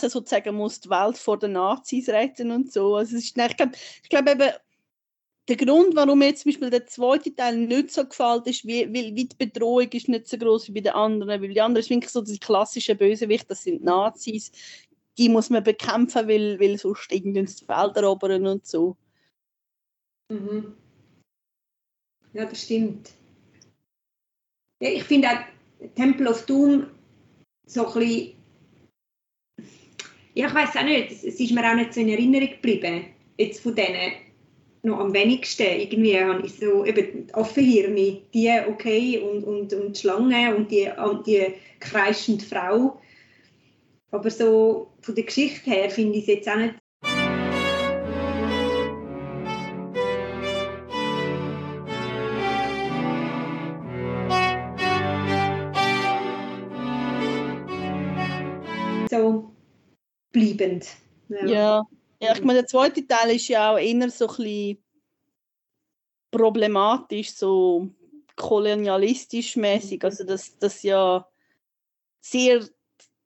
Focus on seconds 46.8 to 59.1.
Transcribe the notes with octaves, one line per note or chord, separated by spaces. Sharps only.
E2 C#3 F#3 B3 D4 D5
C#5
E2 D3 A3 C#4
B4
D2 C#3 F#3
A4
E2 B2 G3 B4
D5
F#2 D3 F#3 A3 D4 B4
C#2 B2 A3 C#4 A4
G4
C#3 E3 B3 D4
E2 B2 F#3
F#4
G2 D3 G3 D4 F#4
G4
B2 G3 D4 G4
C#2 C#3 F#3 B3 D4
A4
F#2 D3 F#3 C#4 F#4
F#4
A2 F#3 A3 C#4 E4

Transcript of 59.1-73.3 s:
so bleibend. Ja. ja. ja, ich meine, der zweite Teil ist ja auch eher so ein bisschen problematisch, so kolonialistisch mäßig. Also, dass das ja sehr